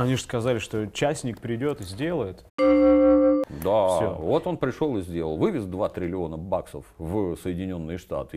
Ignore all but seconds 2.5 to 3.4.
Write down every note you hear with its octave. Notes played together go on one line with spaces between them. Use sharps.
D4 C5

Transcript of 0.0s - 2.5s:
Они же сказали, что частник придет и сделает.